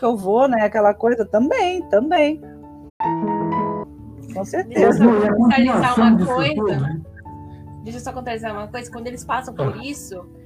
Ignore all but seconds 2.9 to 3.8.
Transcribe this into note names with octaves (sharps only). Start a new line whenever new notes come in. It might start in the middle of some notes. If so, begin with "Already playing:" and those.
A5
E3 A#5
G#3
A#5
E3
B5
G#3